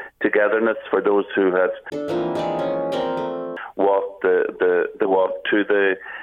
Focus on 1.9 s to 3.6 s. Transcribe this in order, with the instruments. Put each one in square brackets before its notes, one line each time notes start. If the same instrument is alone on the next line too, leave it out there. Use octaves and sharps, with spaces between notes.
[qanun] D4 A4
E3 F3 A#3 C4
G#3 C4 D5
C#4
C4 A#4 D5 G5
A3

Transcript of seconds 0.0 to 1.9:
togetherness for those who had